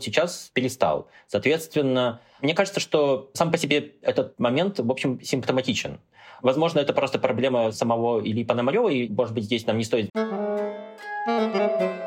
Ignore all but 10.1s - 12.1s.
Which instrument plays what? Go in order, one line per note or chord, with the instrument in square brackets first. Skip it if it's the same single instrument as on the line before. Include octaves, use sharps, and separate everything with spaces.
[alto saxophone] A3 [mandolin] G#4 C#5 F#5 A5
[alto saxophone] G3
G#3
[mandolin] C4 E4 A4
G#4 B4 D#5 G#5
[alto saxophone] A#3
[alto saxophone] A3 [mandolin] G4 C5 E5
[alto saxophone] G3
G#3
[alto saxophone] F#3 [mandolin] D4 G4 C5 E5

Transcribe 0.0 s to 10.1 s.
сейчас перестал. Соответственно, мне кажется, что сам по себе этот момент, в общем, симптоматичен. Возможно, это просто проблема самого Ильи Пономарева, и, может быть, здесь нам не стоит